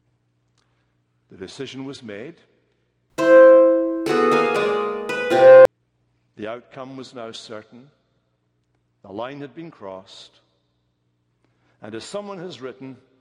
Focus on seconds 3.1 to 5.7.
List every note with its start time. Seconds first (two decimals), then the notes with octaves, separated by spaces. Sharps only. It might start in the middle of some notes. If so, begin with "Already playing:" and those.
3.18 E4 C5
4.06 B3 F#4 G#4 A4
4.31 A#3 F5 G#5
4.54 G#3 D5
5.09 B4
5.30 C3 C4 F4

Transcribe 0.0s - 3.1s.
The decision was made.